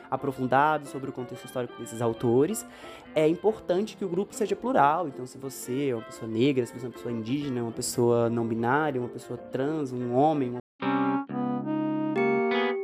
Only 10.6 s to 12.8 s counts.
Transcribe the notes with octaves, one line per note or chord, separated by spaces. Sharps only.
C3 G3 C4 C#4
C#2 B3
D#4
A#3 G4 C#7
B3 G#4